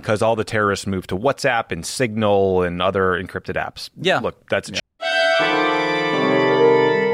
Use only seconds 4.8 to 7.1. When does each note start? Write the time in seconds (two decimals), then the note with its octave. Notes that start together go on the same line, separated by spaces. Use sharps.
5.02 E5 F#5 G6
5.40 D#3 F3 F4 A4 B5 D6
6.13 C3 D#3 G3 C#5
6.49 A#4